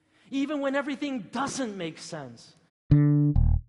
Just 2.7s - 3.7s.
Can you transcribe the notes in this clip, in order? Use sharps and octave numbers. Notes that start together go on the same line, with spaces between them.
D3
D#1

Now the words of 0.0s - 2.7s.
even when everything doesn't make sense